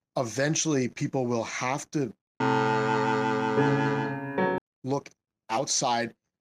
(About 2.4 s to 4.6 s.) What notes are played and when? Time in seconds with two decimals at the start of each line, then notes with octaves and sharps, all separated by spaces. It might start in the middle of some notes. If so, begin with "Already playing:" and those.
Already playing: A2 C3
3.57 C#3
4.38 F#3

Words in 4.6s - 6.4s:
look outside